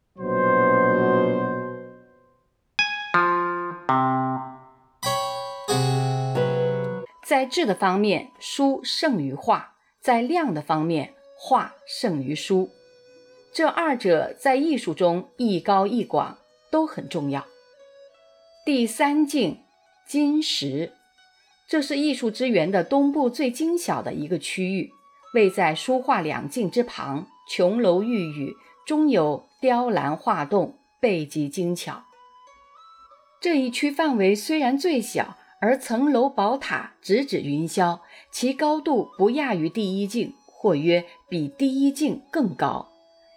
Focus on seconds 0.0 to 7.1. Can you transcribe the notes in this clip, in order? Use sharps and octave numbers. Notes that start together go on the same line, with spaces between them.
A#1 B2 F#3 C5
G#5
F3
C3
C#5 G5 B5
C3 F#4 G#4
F#3 B4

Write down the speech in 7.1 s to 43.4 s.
在质的方面，书胜于画；在量的方面，画胜于书。这二者在艺术中一高一广，都很重要。第三境金石，这是艺术之源的东部最精小的一个区域，位在书画两境之旁，琼楼玉宇，中有雕栏画栋，背极精巧。这一区范围虽然最小，而层楼宝塔直指云霄，其高度不亚于第一境，或曰比第一境更高。